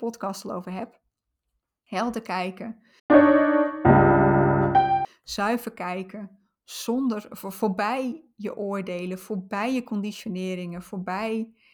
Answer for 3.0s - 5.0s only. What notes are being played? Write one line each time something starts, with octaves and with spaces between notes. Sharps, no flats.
D4 D#4 C#5
C#2 G2
G5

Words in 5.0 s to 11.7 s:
zuiver kijken, zonder voor, voorbij je oordelen, voorbij je conditioneringen, voorbij